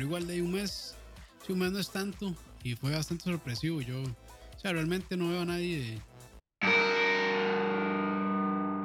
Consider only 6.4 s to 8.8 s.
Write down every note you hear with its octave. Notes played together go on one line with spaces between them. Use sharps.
G2 A#4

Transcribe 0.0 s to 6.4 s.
igual de un mes, si un mes no es tanto y fue bastante sorpresivo. Yo, sea, realmente no veo a nadie